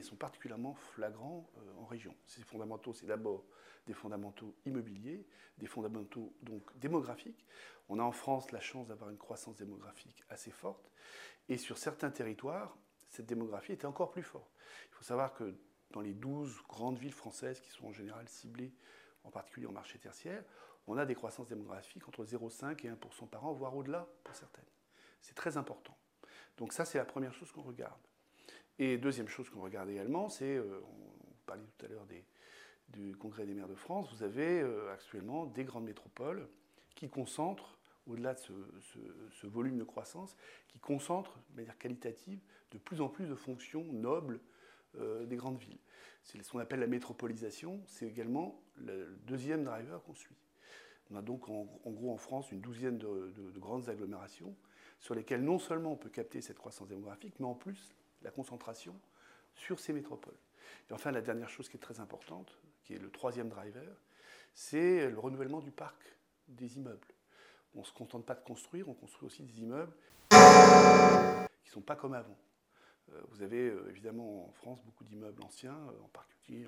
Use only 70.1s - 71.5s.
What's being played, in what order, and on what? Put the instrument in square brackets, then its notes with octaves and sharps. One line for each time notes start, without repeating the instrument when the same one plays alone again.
[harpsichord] F#2 B2 D3 G3 G#3